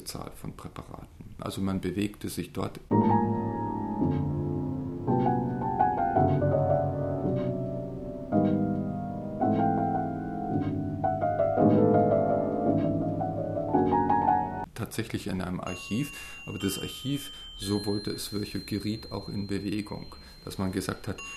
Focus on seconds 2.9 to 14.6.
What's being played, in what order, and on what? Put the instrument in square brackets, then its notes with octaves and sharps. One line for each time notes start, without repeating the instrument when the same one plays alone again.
[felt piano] A1 G#2 F3 A#3 A#5
A5
G#5 A#5
G1 F2 D3
C2 A#2 F#3 B3 G5 A5
F#5 G#5
G5 A5
F#5 G#5
F5 G5
G1 F#2 C#3 E5 F#5
D5
C#5 D#5
D5 E5
C2 B2 F#3
G#2 D#3 G3 B3 D#5 F5
G#2 E3 A3 C4 E5 F#5
F5 G5
F5 G5
E5 F#5
G#1 F#2 D3
E5 F#5
D#5 F5
D5 E5
A1 G2 D#3 G#3 B3 D#5 F5
A4 B4
D#5 F5
D5 E5
D5 E5
G#1 G2 E3 A3 C#4 D5 E5
D5 E5
D#5 F5
E5 F#5
C#5 D#5
D5 E5
A5
F#2 D3 F#3 A#3 C#4 F#5 G#5
G#5 A#5
G#5 A#5
A5
F#5 G#5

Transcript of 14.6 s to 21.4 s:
tatsächlich in einem Archiv, aber das Archiv, so wollte es Virchow, geriet auch in Bewegung, dass man gesagt hat,